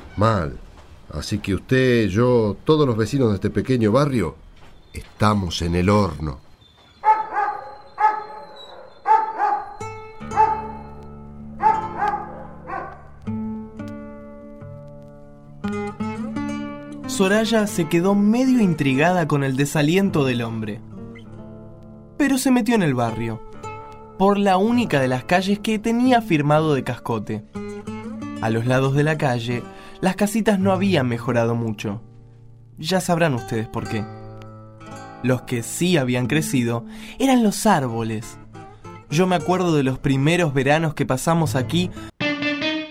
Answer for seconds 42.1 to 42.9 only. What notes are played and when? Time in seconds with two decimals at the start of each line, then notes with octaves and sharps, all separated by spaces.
42.22 D4
42.42 D4
42.62 D#4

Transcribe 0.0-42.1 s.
Mal. Así que usted, yo, todos los vecinos de este pequeño barrio, estamos en el horno. Soraya se quedó medio intrigada con el desaliento del hombre. Pero se metió en el barrio, por la única de las calles que tenía firmado de cascote. A los lados de la calle, las casitas no habían mejorado mucho. Ya sabrán ustedes por qué. Los que sí habían crecido eran los árboles. Yo me acuerdo de los primeros veranos que pasamos aquí